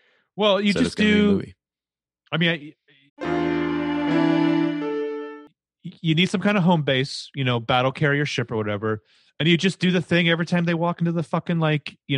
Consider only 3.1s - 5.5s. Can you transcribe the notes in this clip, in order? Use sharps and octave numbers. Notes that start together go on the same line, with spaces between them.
E2 D4 F4 C5
E3 C4 E4
A4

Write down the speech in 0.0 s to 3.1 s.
Well, you so just gonna be a do. I mean, I,